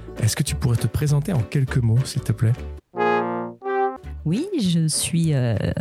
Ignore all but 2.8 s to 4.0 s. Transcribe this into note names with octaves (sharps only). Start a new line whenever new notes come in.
A#2 F3 A#3 G#4
C4 G4